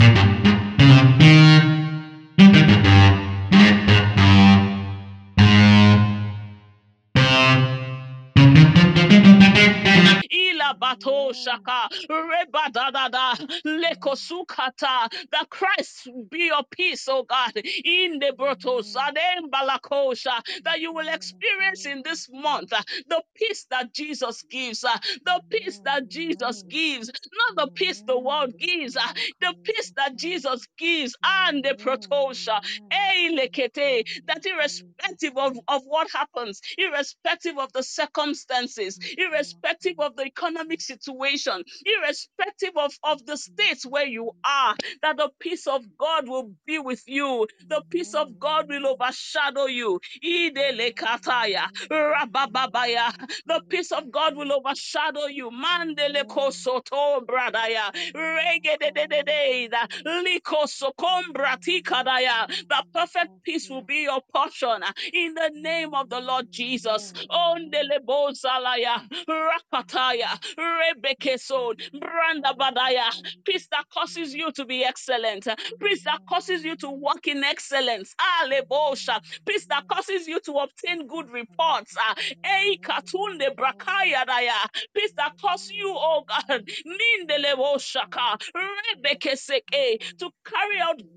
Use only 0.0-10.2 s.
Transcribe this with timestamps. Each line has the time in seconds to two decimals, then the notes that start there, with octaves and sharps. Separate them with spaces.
0.01 A#2
0.16 G2
0.45 G#2
0.79 C#3
0.90 C3
1.20 D#3
2.40 G3
2.54 D#3
2.69 G#2
2.84 G2
3.52 G2
3.59 G#2
3.88 G#2
4.18 G2
5.39 G#2
7.16 C3
8.37 C#3
8.55 D#3
8.76 F3
8.96 F3
9.10 G#3
9.25 G3
9.41 G3
9.55 G#3
9.85 G3
9.95 F3
10.05 G3